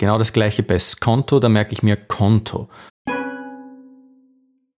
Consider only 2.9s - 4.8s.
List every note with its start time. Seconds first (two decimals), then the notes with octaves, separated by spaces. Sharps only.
3.07 C4 C#4 B4 G#5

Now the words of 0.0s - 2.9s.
Genau das gleiche bei Skonto, da merke ich mir Konto,